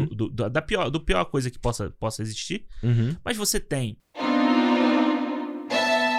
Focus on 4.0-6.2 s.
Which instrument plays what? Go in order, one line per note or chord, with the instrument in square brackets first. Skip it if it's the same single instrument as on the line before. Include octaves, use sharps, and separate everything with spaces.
[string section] B3 C4 D4 D#4 F4
B3 E5 A5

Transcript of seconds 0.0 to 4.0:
do, do- da- da pior, do pior coisa que possa, possa existir. Uhum. Mas você tem